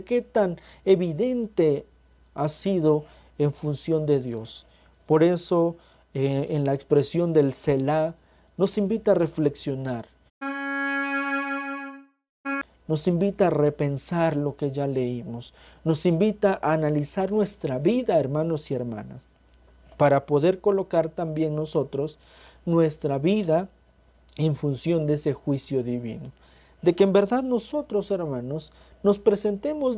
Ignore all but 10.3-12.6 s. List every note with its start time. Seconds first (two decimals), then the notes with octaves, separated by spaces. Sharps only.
10.42 C#4
12.45 C#4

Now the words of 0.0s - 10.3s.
qué tan evidente ha sido en función de Dios. Por eso, eh, en la expresión del Selah, nos invita a reflexionar,